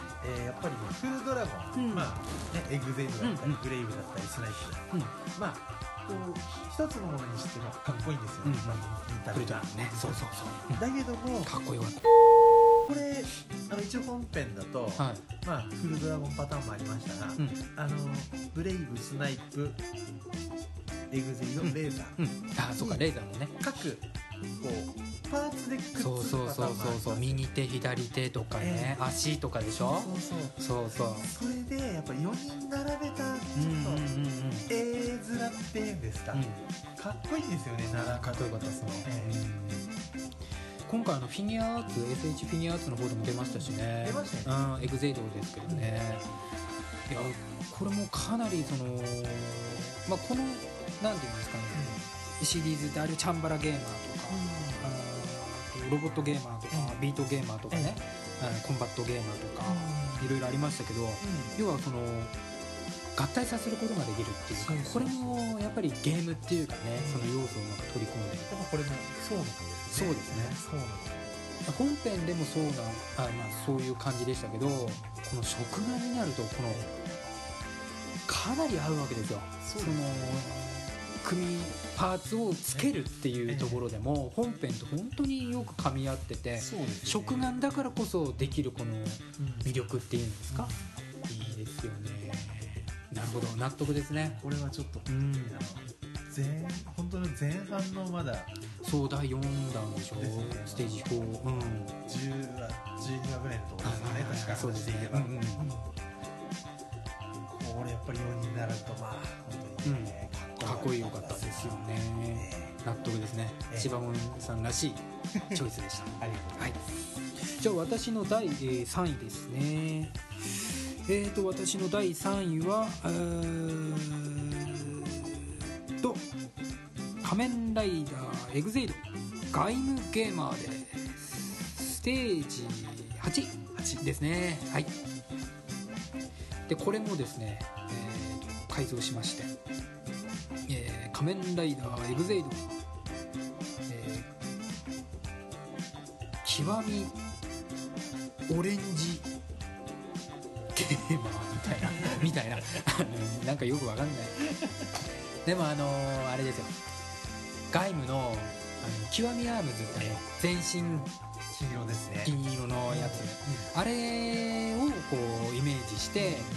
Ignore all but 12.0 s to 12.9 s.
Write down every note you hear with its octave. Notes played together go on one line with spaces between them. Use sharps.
A#4 A5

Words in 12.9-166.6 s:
これあの一応本編だと、はい。まあフルドラゴンパターンもありましたが、うん。あのブレイブスナイプエグゼイド、うんレーザー。うん、あそうかレーザーもね。各こうパーツでくっつくそうそうそうそうそう右手左手とかね、足とかでしょ？そうそうそう。そうそれでやっぱ4人並べたちょっとうんうんうんうん。絵面っていうんですか、うん。かっこいいんですよね並かっこよかったですね、えうん 今回あのフィギュアアーツ SH フィギュアアーツの方でも出ましたしね。出ましたようんエグゼイドですけどね、いやこれもかなりそのまあこのなんていうんですかね、シリーズであるチャンバラゲーマーとロボットゲーマーとか、ビートゲーマーとかね、うん。コンバットゲーマーとか、いろいろありましたけど、要はその合体させることができるっていうかこれもやっぱりゲームっていうかね、その要素をなんか取り込んでやっぱこれもそうの子ですね。そうですね。そうの子本編でもそうなあ、まあ、そういう感じでしたけどこの食玩になるとこのかなり合うわけですよ。その組パーツをつけるっていうところでも本編と本当によく噛み合っててね。食玩だからこそできるこのうん。魅力っていうんですか？いいですよね。なるほど。納得ですね。これはちょっとうん。前本当の前半のまだ そう第4弾でしょ。ね。ステージ4うん。10話12話ぐらいのところですかね確か。そうですね。うんうん これやっぱり4人になるとまあ 本当にね、かっこよかったですよね。納得ですね。ええ。千葉門さんらしいチョイスでした。ありがとうございます。はい。じゃあ私の第、えー3位ですね。えーと私の第3位はえーと「仮面ライダーエグゼイドガイムゲーマー」ですステージ 88ですね。はい。でこれもですね、えーと改造しまして、えー仮面ライダーエグゼイド、えー極みオレンジゲーマーみたいなみたいな。なんかよくわかんない。でもあのーあれですよ。ガイムのあの極みアームズってあの全身黄色ですね。金色のやつ、あれをこうイメージして